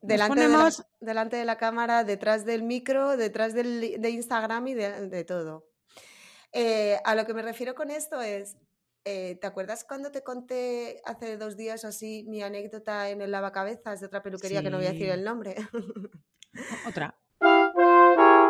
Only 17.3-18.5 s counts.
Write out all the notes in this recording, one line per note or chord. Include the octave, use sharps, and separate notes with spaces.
E4 G4 F5
F4 C5
E4 G4 G#4 A#4 C#5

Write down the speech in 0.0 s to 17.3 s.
delante, de la, delante de la cámara, detrás del micro, detrás del, de Instagram y de todo. Eh, a lo que me refiero con esto es, eh, ¿te acuerdas cuando te conté hace dos días así mi anécdota en el lavacabezas de otra peluquería que no voy a decir el nombre? Otra.